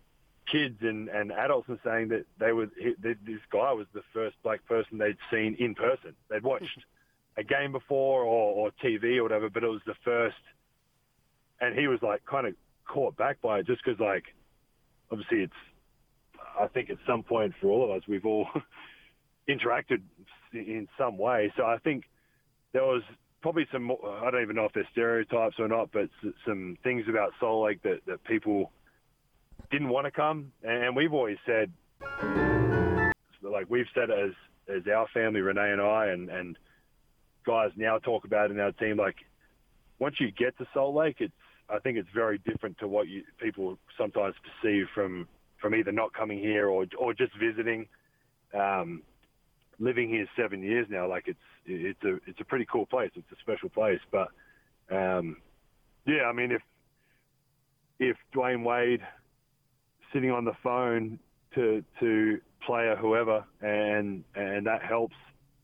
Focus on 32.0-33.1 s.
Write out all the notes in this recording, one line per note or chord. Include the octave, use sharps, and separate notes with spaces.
C#5 G#5 F6
G#3 C#4 D4 B4 C5 G#5
C2 C3 D#4 F#4 A4 A5
A#2
B1 F2 A#3 G#5 F#6
A5 E6 A6 B6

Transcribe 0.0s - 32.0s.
kids and, and adults and saying that they were he, this guy was the first black person they'd seen in person. They'd watched a game before or, or TV or whatever, but it was the first. And he was like kind of caught back by it just because, like, obviously it's. I think at some point for all of us, we've all interacted in some way. So I think there was probably some. I don't even know if they're stereotypes or not, but some things about Salt Lake that that people didn't want to come, and we've always said,